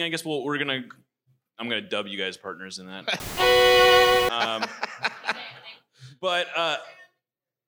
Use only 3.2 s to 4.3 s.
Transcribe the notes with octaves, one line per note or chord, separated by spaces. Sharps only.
F#4 B4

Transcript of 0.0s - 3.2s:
I guess we'll, we're gonna I'm gonna dub you guys partners in that.